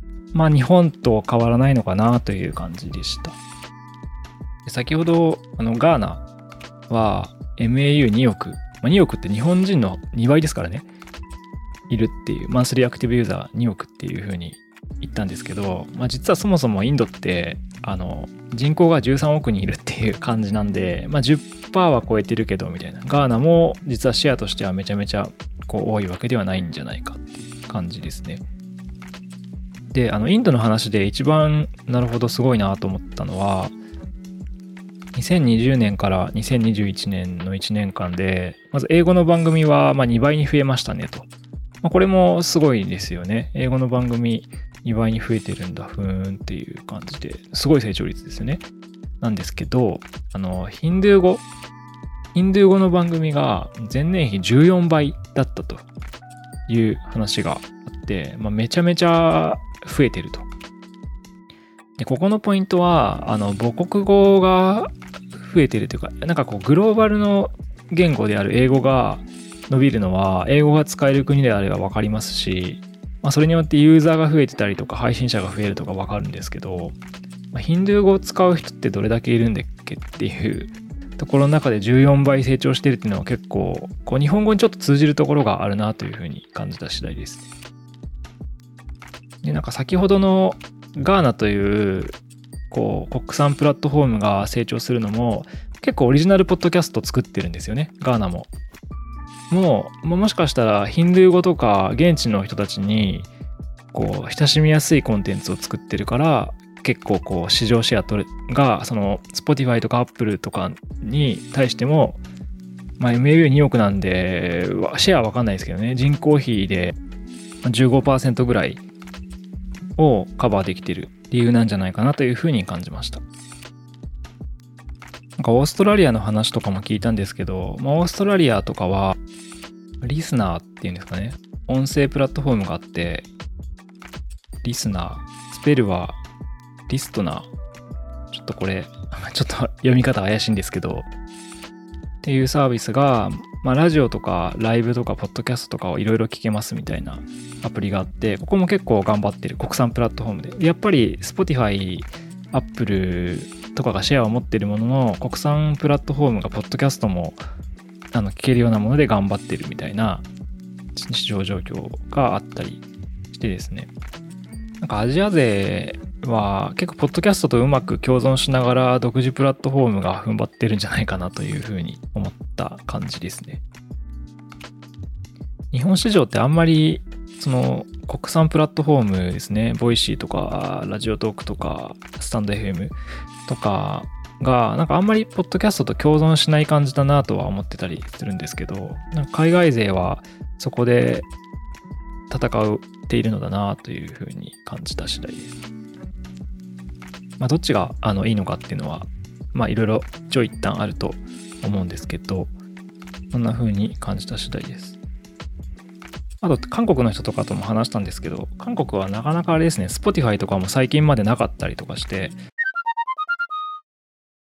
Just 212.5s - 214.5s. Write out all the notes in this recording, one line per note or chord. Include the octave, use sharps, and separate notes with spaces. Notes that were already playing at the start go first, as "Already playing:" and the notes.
A#6
G6
F6
A#5
A#5
C6
D#6
F6
F6
D#6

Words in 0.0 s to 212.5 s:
まあ日本と変わらないのかなという感じでした。先ほど、あの、ガーナ は MAU2 億、まあ、2億って日本人の2倍ですからね、いるっていう、マンスリーアクティブユーザー2億っていうふうに 言ったんですけど、まあ、実はそもそもインドってあの人口が13億人いるっていう感じなんで、まあ、10%は超えてるけどみたいなガーナも実はシェアとしてはめちゃめちゃ こう多いわけではないんじゃないかっていう感じですね。であのインドの話で一番なるほどすごいなと思ったのは 2020年から2021年の1年間でまず英語の番組はま2倍に増えましたねと。ま、これもすごいですよね。英語の番組 2倍に増えてるんだ、ふーんっていう感じで、すごい成長率ですよね。なんですけど、あの、ヒンドゥー語、ヒンドゥー語の番組が前年比14倍だったと いう話があって、まあ、めちゃめちゃ増えてると。で、ここのポイントは、あの、母国語が増えてるというか、なんかこう、グローバルの言語である英語が伸びるのは英語が使える国であれば分かりますし、まあ、それによってユーザーが増えてたりとか配信者が増えるとか分かるんですけど、まあ、ヒンドゥー語を使う人ってどれだけいるんだっけっていう ところの中で14倍成長してるっていうのは結構こう日本語にちょっと通じるところがあるなというふうに感じた次第です。でなんか先ほどのガーナというこう国産プラットフォームが成長するのも結構オリジナルポッドキャスト作ってるんですよねガーナも。もうもしかしたらヒンドゥー語とか現地の人たちにこう親しみやすいコンテンツを作ってるから 結構こう市場シェア取れがその Spotify とか Apple とかに対しても まあ MAU2 億なんで シェアわかんないですけどね人口比で 15%ぐらい をカバーできてる理由なんじゃないかなというふうに感じました。なんかオーストラリアの話とかも聞いたんですけど、まあ、オーストラリアとかは、リスナーっていうんですかね、音声プラットフォームがあって、リスナー、スペルはリストナー、ちょっとこれ、ちょっと読み方怪しいんですけど、っていうサービスが、まあ、ラジオとかライブとかポッドキャストとかをいろいろ聞けますみたいなアプリがあって、ここも結構頑張ってる。国産プラットフォームで。やっぱり Spotify、Apple とかがシェアを持っているものの国産プラットフォームがポッドキャストもあの聞けるようなもので頑張ってるみたいな市場状況があったりしてですね。なんかアジア勢は結構ポッドキャストとうまく共存しながら独自プラットフォームが踏ん張ってるんじゃないかなというふうに思った感じですね。日本市場ってあんまり その国産プラットフォームですね、ボイシーとか、ラジオトークとか、スタンド FM とかが、なんかあんまりポッドキャストと共存しない感じだなとは思ってたりするんですけど、なんか海外勢はそこで戦っているのだなというふうに感じた次第です。まあ、どっちがあのいいのかっていうのは、まあいろいろ一応一旦あると思うんですけど、そんな風に感じた次第です。あと韓国の人とかとも話したんですけど韓国はなかなかあれですね Spotify とかも最近までなかったりとかして